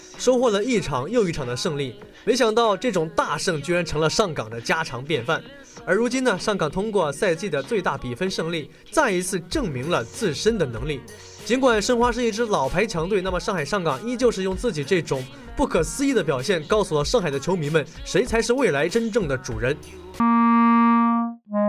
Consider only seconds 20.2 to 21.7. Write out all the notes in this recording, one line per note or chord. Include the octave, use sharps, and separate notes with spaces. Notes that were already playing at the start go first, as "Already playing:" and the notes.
Already playing: A#3
G#3